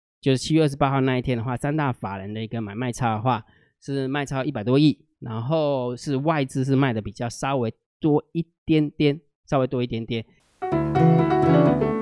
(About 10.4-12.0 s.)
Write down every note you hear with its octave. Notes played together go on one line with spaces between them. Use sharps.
F#4
D2 E4
C#3 E3 F#4
D2 E4
F#4
C#3 E3 C#4 E4
D4
D2 B3
A3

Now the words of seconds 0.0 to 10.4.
就是七月二十八号那一天的话，三大法人的一个买卖差的话是卖超一百多亿，然后是外资是卖的比较稍微。多一点点，稍微多一点点，